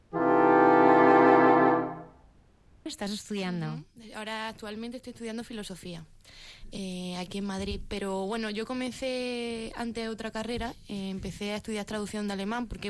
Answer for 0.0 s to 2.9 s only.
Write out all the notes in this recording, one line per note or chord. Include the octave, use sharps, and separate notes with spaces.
C3 E3 D#4 F4 G4 A4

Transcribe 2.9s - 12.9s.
Estás estudiando. Ahora actualmente estoy estudiando filosofía. Eh, aquí en Madrid. Pero bueno, yo comencé antes otra carrera, eh, empecé a estudiar traducción de alemán, porque